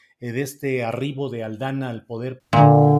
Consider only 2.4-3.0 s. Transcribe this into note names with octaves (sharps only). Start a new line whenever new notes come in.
A#2 D3